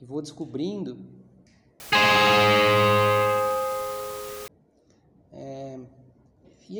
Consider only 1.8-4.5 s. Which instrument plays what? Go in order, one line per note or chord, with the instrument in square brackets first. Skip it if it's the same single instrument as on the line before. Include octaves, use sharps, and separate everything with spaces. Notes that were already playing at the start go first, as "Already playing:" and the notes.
[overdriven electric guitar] G#4 C5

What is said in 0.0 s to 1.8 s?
vou descobrindo.